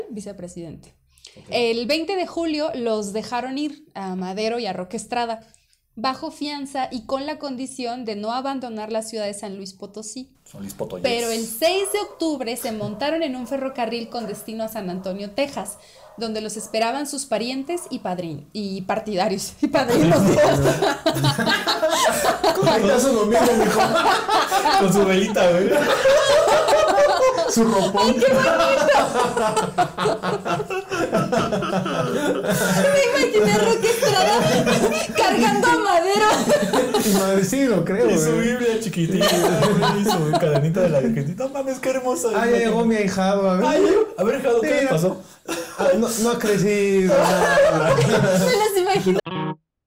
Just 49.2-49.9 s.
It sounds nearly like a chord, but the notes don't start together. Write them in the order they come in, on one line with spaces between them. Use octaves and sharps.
E3 F#3 D#3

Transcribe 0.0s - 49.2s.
vicepresidente. El 20 de julio los dejaron ir a Madero y a Roque Estrada, bajo fianza y con la condición de no abandonar la ciudad de San Luis Potosí. Son Luis Potoyes. Pero el 6 de octubre se montaron en un ferrocarril con destino a San Antonio, Texas, donde los esperaban sus parientes y padrinos y partidarios y padrinos. Ya se lo mismo, mijo. Con su velita, güey. Su ropón. Me imaginé a Roque Estrada cargando a Madero. Y madre, sí, lo creo, Y su. Biblia chiquitita. Y su cadenita de la Virgencita. No mames, qué hermosa. Ah, ya llegó mi ahijado, a ver. Ay, a ver, Jado, ¿qué le pasó? Ah, no, no ha crecido. Me las imagino